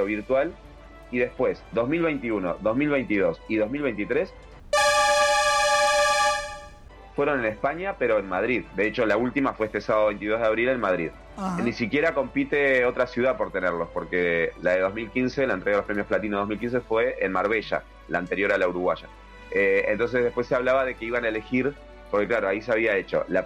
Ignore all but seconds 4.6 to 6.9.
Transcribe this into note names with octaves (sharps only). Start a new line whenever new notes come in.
D5 G#5